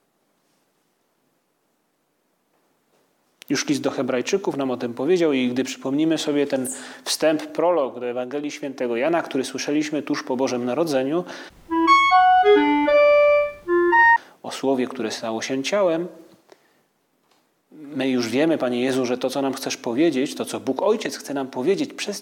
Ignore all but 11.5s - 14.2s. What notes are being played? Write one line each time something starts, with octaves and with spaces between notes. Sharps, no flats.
E4
C#6
F#5
G#4
D4
D5
F4
A#5